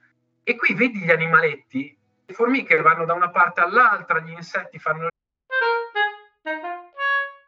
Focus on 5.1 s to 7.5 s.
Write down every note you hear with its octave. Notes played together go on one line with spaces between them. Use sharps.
C5
A#4
G#4
D#4
F4
C#5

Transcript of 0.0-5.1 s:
E qui vedi gli animaletti, le formiche vanno da una parte all'altra, gli insetti fanno